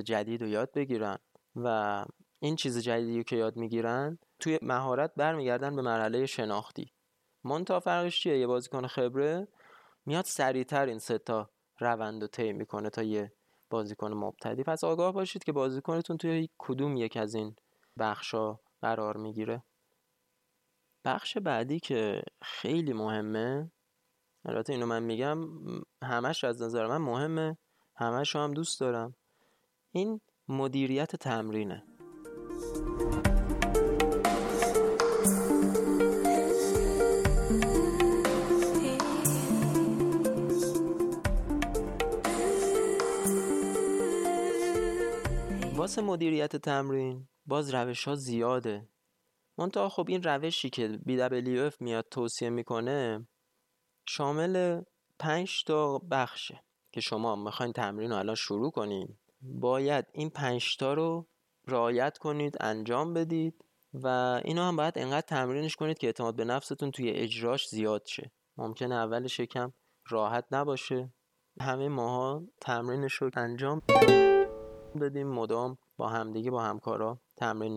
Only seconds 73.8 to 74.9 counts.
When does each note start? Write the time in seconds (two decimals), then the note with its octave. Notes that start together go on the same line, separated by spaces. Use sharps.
73.89 C#5
73.95 G5
74.02 A4
74.08 G4